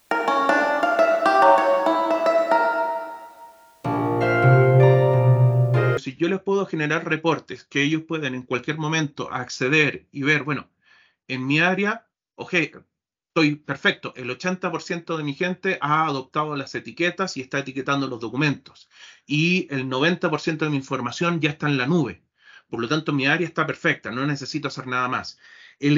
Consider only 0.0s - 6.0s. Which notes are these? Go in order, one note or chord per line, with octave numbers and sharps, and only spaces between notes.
A#4
C#4
D4
F5
E5
G4
F#3
C#5
E4
E5
E5
A#4
A#1
C5 E5 F5
C3
D5 A#5
B2
F4 G#4 A#4 C5 D#5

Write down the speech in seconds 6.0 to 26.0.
si yo les puedo generar reportes que ellos pueden en cualquier momento acceder y ver, bueno, en mi área, ok, estoy perfecto, el 80% de mi gente ha adoptado las etiquetas y está etiquetando los documentos. Y el 90% de mi información ya está en la nube. Por lo tanto, mi área está perfecta, no necesito hacer nada más. El